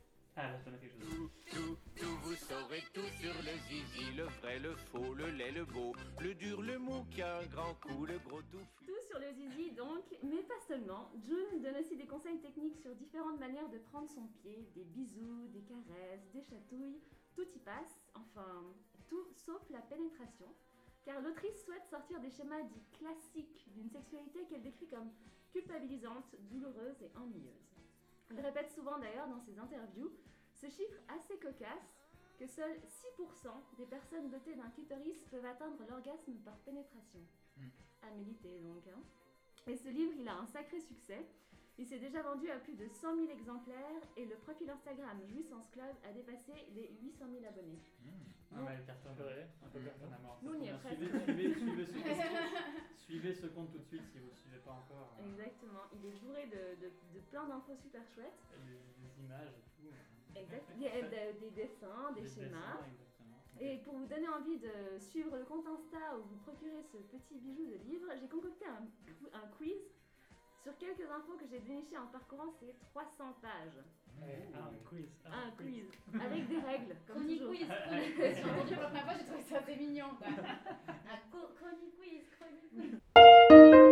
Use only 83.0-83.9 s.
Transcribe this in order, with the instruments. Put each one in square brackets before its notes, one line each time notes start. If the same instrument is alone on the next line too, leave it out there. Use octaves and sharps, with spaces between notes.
[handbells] A#4 [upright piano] F5
[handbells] D#4 [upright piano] D#5
[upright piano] C5